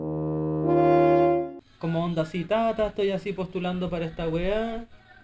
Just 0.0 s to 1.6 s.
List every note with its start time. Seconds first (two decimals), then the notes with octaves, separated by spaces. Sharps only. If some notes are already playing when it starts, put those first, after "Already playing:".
Already playing: D#2 D#3
0.64 C#4 F4